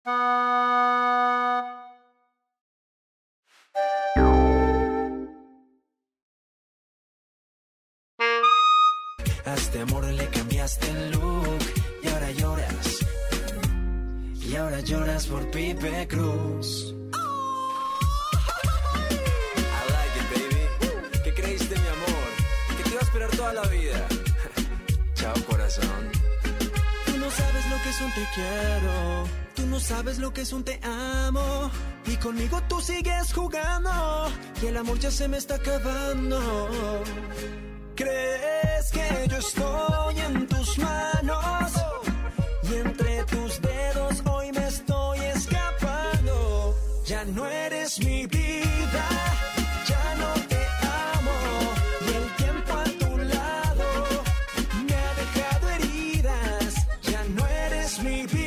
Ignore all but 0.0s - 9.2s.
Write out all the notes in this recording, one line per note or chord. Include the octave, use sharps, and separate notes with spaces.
B3 F#5
D5 G5
C2 C4 D#4 G4 A4
A#3
D#6